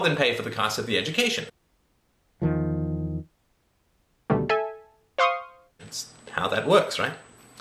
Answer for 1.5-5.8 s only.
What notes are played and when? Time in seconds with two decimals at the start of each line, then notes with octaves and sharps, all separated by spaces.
2.42 E2 D#3 F3
4.30 D2 B2 D#3 G3 A3
4.49 A4 E5 G#5
5.18 C5 F5 C6 C#6 D#6